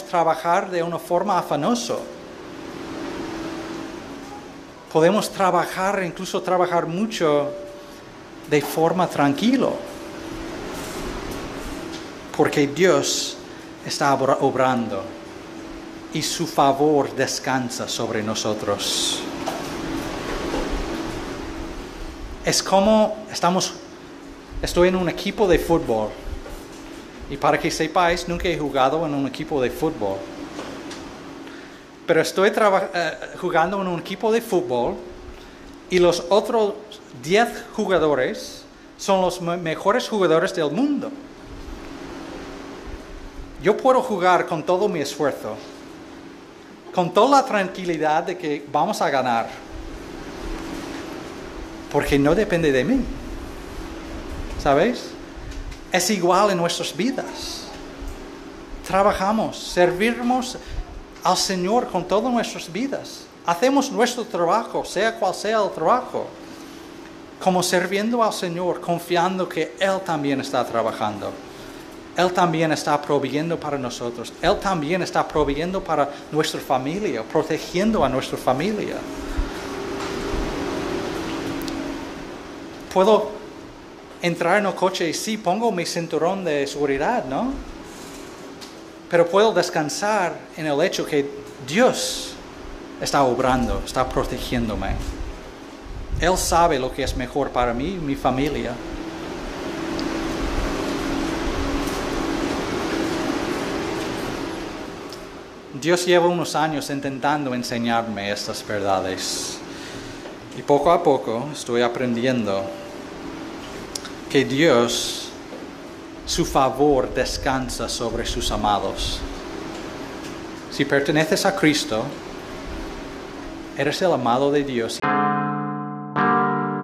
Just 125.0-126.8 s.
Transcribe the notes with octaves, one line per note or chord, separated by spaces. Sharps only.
D3 G#3 C4 G#4
D3 G3 A#3